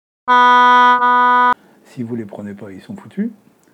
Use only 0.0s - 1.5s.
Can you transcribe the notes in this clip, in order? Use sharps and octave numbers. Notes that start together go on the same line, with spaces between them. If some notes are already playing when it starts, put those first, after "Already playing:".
B3
B3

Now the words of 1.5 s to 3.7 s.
Si vous ne les prenez pas, ils sont foutus.